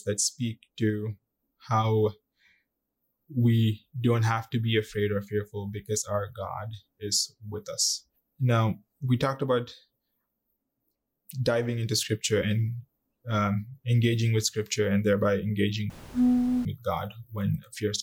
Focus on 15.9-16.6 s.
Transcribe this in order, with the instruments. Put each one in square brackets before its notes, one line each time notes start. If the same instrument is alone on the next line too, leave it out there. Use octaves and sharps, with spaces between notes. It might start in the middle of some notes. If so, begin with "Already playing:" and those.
[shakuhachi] B3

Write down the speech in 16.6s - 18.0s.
with God when fears